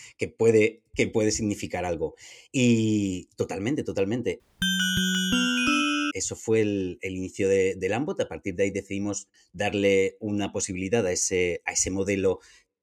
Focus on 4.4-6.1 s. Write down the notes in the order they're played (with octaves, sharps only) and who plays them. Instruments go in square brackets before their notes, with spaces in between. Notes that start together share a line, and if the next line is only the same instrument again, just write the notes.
[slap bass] F#3 [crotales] G6 G7
[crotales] F#6 F#7
[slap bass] F#3 [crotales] G6 G7
[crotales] F#6 F#7
[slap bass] B3 [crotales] F6 F7
[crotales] D#7
[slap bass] D4 [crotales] E6 E7